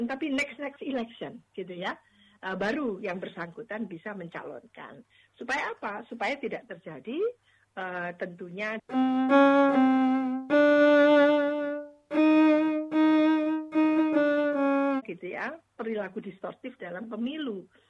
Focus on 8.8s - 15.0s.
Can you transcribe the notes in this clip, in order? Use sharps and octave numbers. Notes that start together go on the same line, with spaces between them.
C4
C#4
C4
D4
D#4
D#4
D#4
D4
C#4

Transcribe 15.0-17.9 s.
gitu ya perilaku distortif dalam pemilu